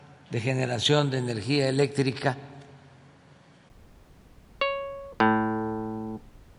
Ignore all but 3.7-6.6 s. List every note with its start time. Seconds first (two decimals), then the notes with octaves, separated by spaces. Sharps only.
4.61 C#5
5.20 A2